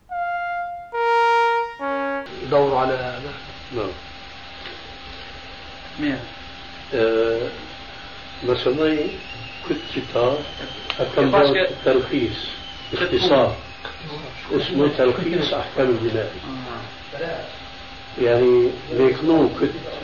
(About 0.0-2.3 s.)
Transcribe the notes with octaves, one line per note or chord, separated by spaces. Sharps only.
F5
A#4
C#4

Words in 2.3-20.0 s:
يدوروا على هذا. نعم. مين؟ آه مثلا كنت كتاب التلخيص باختصار اسمه تلخيص أحكام الجنائز يعني ليكنو كنت